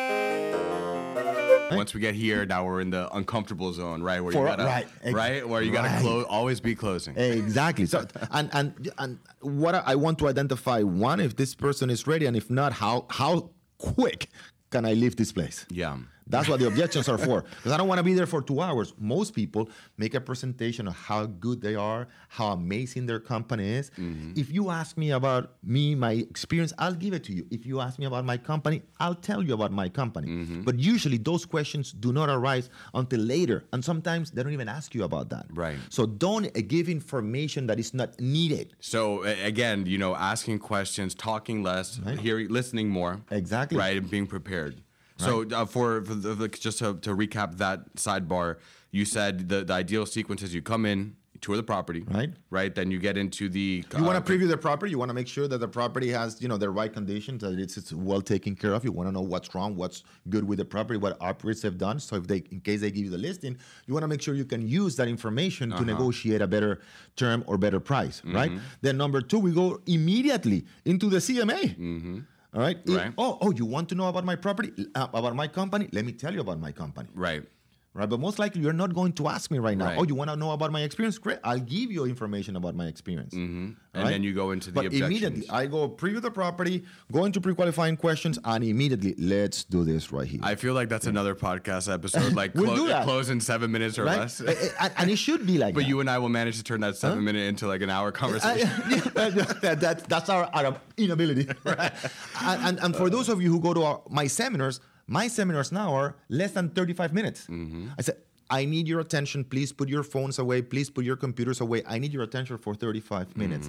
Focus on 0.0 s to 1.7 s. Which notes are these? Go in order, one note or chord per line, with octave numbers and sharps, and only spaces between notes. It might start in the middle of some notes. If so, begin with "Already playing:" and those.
Already playing: C4
G#3
D#3
F2
F3
C3
B2 D#5
F5
D#5
D4
C5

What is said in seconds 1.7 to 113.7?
Right. once we get here, now we're in the uncomfortable zone, right? Where For- you gotta right, right where you gotta right. close, always be closing. Exactly. So and and and what I I want to identify one if this person is ready, and if not, how how quick can I leave this place? Yeah. That's what the objections are for. Because I don't want to be there for two hours. Most people make a presentation of how good they are, how amazing their company is. Mm-hmm. If you ask me about me, my experience, I'll give it to you. If you ask me about my company, I'll tell you about my company. Mm-hmm. But usually those questions do not arise until later. And sometimes they don't even ask you about that. Right. So don't give information that is not needed. So again, you know, asking questions, talking less, Right. hearing, listening more. Exactly. Right, and being prepared. So uh, for, for the, the- just to, to recap that sidebar, you said the, the ideal sequence is you come in, you tour the property, Right. Right, then you get into the. You want uh, to preview the property. You want to make sure that the property has, you know, the right conditions, that it's, it's well taken care of. You want to know what's wrong, what's good with the property, what operators have done. So if they, in case they give you the listing, you want to make sure you can use that information Uh-huh. to negotiate a better term or better price, right? Mm-hmm. Then number two, we go immediately into the CMA. All right. If-. Right. oh, oh, you want to know about my property, uh, about my company? Let me tell you about my company. Right. Right, but most likely you're not going to ask me right now. Oh, right. Oh, you want to know about my experience? Great, I'll give you information about my experience. Mm-hmm. And then you go into the but objections. immediately, I go preview the property, go into pre-qualifying questions, and immediately, let's do this right here. I feel like that's another podcast episode, like We'll clo- do that. close in seven minutes or right? less. And, it should be like But that. you and I will manage to turn that seven minute into like an hour conversation. that, that, that's our, our inability. and, and, and for those of you who go to our, my seminars, my seminars now are less than 35 minutes. Mm-hmm. I said, I need your attention. Please put your phones away. Please put your computers away. I need your attention for 35 minutes.